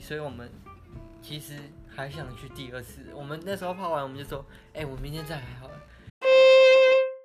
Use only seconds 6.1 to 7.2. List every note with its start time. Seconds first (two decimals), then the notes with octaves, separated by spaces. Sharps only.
6.25 C5